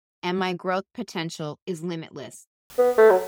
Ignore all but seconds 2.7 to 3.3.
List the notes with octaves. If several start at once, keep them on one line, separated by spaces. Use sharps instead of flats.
B3
A3
F#3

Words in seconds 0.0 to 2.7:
and my growth potential is limitless.